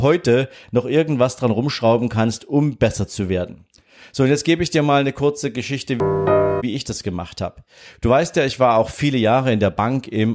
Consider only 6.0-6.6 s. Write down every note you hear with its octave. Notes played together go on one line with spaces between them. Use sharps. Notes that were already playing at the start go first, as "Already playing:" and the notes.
Already playing: G2 D#3
G2 D#5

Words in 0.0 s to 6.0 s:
heute noch irgendwas dran rumschrauben kannst, um besser zu werden. So, und jetzt gebe ich dir mal eine kurze Geschichte,